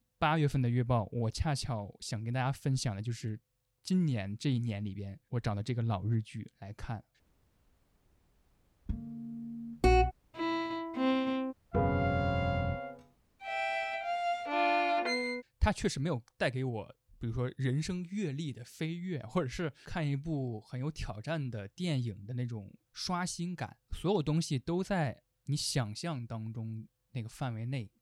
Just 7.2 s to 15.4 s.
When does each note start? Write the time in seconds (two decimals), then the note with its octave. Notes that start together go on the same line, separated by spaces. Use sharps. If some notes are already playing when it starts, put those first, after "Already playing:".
8.89 D3 A#3
9.84 A#1 F#4
10.36 E4
10.96 C4
11.74 E1 F#2 C#3 B3 C4 C#5 F5
13.44 E5 G5
14.03 F5
14.49 D4 F4
15.05 B3 C7